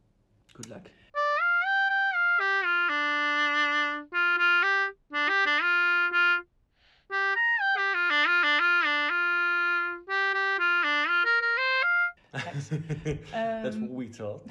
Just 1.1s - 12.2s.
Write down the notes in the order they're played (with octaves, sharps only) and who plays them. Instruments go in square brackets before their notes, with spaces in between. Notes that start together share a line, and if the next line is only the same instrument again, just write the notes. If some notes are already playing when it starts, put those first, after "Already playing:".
[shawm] D5
F5
G5
G5
F5
G4
F4
D4
F4
F4
G4
D4
G4
D4
F4
F4
G4
A#5
G5
G4
F4
D4
F4
D4
F4
D4
F4
G4
G4
F4
D4
F4
A#4
A#4
C5
F5